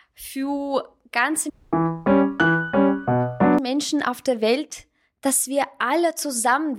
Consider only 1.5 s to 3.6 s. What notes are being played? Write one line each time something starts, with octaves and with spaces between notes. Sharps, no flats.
E3
G3 C#4
E3 F#6
G3 C#4
B2
F#3 B3 D4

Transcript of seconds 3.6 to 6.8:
Menschen auf der Welt, dass wir alle zusammen